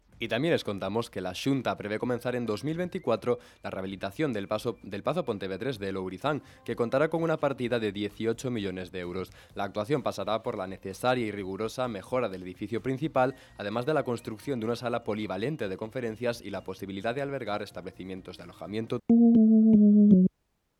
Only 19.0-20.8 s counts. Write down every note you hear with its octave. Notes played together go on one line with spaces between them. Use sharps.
A#3
A3
G#3
F#3